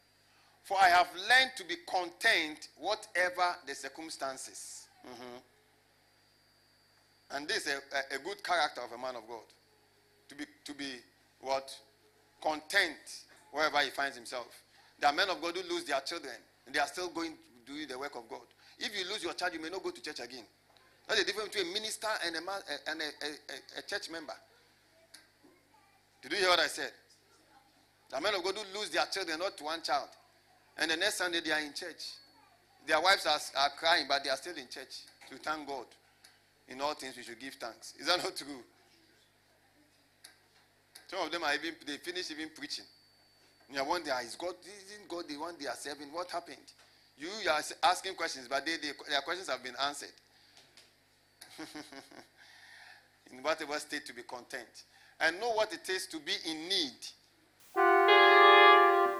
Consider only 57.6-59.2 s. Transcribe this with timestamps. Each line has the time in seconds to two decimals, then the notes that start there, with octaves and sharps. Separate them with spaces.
57.77 F4 G4 F#5
58.08 G#4 D5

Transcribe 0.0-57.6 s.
for I have learned to be content whatever the circumstances. Mhm. And this is a, a, good character of a man of God. To be, to be what? Content wherever he finds himself. There are men of God who lose their children and they are still going to do the work of God. If you lose your child, you may not go to church again. That's the difference between a minister and a, man, and a, a, a church member. Did you hear what I said? The men of God who lose their children, not to one child. And the next Sunday they are in church. Their wives are, are crying, but they are still in church to thank God. In all things, we should give thanks. Is that not true? Some of them are even, they finish even preaching. You are wondering, is God, isn't God the one they are serving? What happened? You, you are asking questions, but they, they, their questions have been answered. in whatever state to be content. And know what it is to be in need.